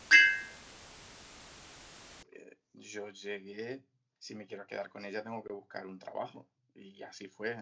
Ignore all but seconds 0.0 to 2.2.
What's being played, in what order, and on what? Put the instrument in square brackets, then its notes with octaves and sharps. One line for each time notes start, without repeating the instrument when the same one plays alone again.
[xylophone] G6 G#6 A#6 C7 E7 F#7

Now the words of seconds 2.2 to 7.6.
Eh, yo llegué, si me quiero quedar con ella, tengo que buscar un trabajo. Y así fue.